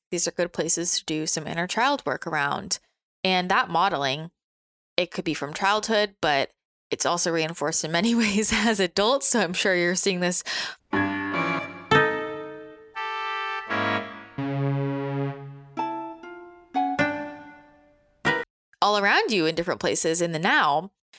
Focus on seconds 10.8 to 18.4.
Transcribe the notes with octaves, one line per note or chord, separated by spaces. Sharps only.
G2 D4 G#6
E3 F3 C#4 D5
D#4 A4
G4 A4
G#2 A#3 C#4 E4 C#5
C#3
E4 A5
F4
C#4 F#5 G#5
D4 D5 G5
E4 G4 A#4 B4